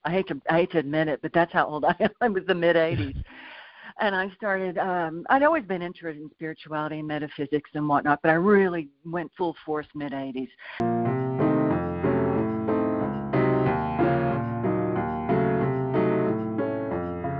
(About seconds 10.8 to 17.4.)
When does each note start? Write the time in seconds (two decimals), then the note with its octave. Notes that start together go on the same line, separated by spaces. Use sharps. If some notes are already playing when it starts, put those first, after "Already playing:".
Already playing: A#2 F3 A#3
11.05 C3
11.39 D#3 A3 C4 D#4
11.70 F2
12.03 C3 F#3 A3 C#4
12.35 A2
12.68 A3 C4 D#4
13.01 C#2
13.33 C3 F#3 C4 D#4
13.66 D#2
13.99 C#3 F3 A#3 C#4
14.31 A#2
14.63 F#3 A#3 D#4
14.96 D#2
15.29 C#3 F#3 A3
15.61 C3
15.94 F#3 A3 D#4
16.26 A2
16.58 A3 C#4
16.91 F2
17.24 C#3